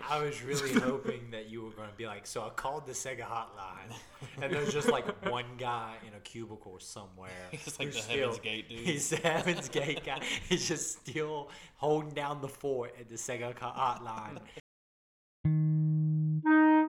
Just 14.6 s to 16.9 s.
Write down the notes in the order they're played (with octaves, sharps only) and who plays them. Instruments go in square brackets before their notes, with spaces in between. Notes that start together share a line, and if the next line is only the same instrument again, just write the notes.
[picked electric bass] D#3
[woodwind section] D#4